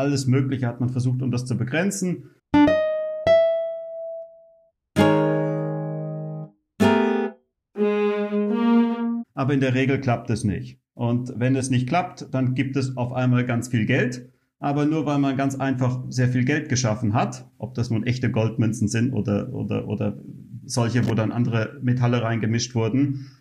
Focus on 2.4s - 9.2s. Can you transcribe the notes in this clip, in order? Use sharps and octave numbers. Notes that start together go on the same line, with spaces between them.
D4
D#5
E5
D#3 G#3 G#4 A#4 C#5
A3 B3 G4 G#4 A#4
G#3
A#3